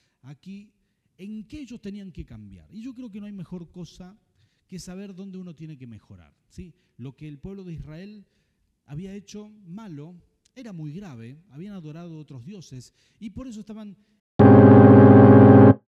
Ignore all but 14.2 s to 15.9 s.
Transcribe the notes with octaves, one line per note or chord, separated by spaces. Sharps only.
G#2 B2 G#3 C4 C#4 G4